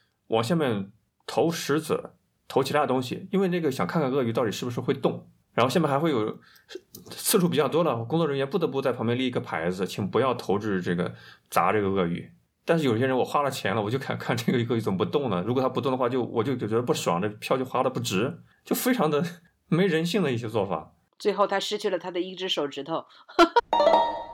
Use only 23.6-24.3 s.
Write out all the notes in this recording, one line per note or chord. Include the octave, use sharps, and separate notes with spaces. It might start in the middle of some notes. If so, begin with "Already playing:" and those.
A#5
D5
E5
A#5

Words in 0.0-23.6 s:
往下面投石子、投其他东西，因为那个想看看鳄鱼到底是不是会动。然后下面还会有次数比较多了，工作人员不得不在旁边立一个牌子，请不要投掷这个砸这个鳄鱼。但是有些人我花了钱了，我就看看这个鳄鱼怎么不动呢？如果它不动的话，就我就觉得不爽，这票就花的不值，就非常的。没人性的一些做法，最后他失去了他的一只手指头，